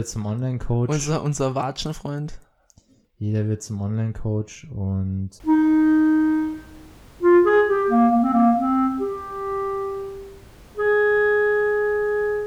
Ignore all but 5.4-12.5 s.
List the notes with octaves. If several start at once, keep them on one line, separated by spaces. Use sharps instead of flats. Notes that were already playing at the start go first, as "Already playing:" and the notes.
D#4
F4
G#4
G4
A#3
A#3
C4
A#3
C4
G4
G#4